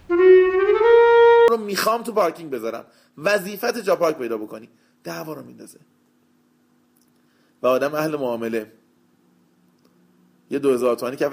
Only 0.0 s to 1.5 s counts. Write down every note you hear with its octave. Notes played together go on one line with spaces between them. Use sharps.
F4
F#4
F#4
G4
G#4
A4
A#4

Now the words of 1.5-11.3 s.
رو می‌خوام تو پارکینگ بذارم. وظیفت جا پارک پیدا بکنی. دعوا رو میندازه. و آدم اهل معامله. یه دو هزار تومانی کف